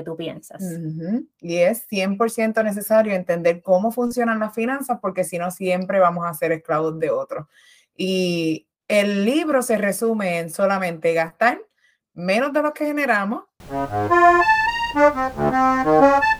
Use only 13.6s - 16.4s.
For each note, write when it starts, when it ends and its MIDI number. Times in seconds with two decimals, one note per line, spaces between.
13.69 13.84 49
13.88 14.07 44
14.10 14.40 65
14.40 14.66 81
14.67 14.90 82
14.96 15.08 62
15.15 15.27 60
15.34 15.49 38
15.51 15.82 60
15.83 16.00 51
16.01 16.18 61
16.21 16.32 81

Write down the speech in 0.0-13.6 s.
tú piensas. Y es 100% necesario entender cómo funcionan las finanzas, porque si no, siempre vamos a ser esclavos de otros. Y el libro se resume en solamente gastar menos de lo que generamos